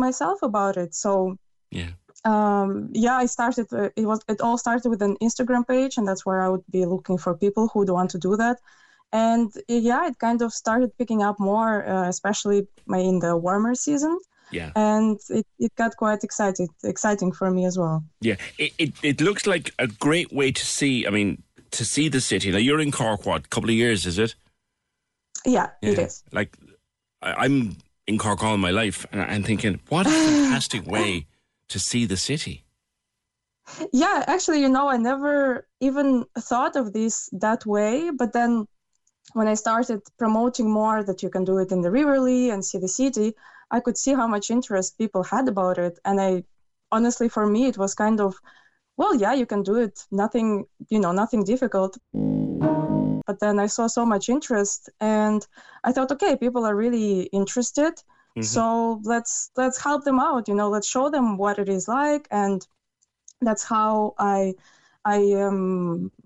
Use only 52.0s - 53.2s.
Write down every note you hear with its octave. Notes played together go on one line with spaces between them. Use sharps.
G#1
D#1
D3 D#3 D#4
G#1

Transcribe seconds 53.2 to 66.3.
But then i saw so much interest and i thought okay people are really interested. Mm-hmm. so let's let's help them out you know let's show them what it is like. And that's how i i um,